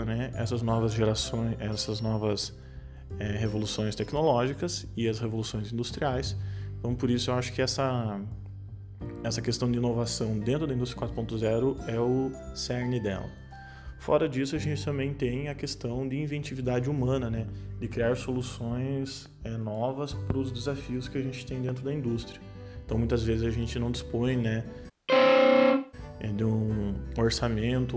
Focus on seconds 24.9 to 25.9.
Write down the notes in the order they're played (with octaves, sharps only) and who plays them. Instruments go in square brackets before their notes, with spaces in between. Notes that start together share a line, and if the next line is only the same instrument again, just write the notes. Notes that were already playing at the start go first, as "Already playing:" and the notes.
[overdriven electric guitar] C#4 C5